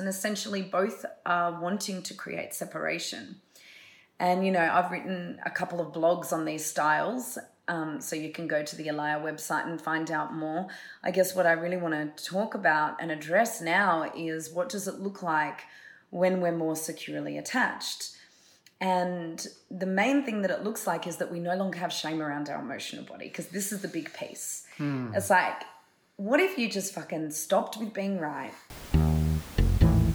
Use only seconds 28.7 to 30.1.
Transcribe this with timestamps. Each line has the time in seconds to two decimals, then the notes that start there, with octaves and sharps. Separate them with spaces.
28.94 D#2
29.58 F1
29.81 G#1 D#2 A2 E3